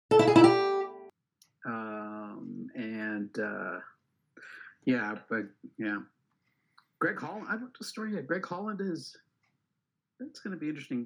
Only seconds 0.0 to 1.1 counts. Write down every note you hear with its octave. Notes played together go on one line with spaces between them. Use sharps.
A4
E4
G#4
E4
G4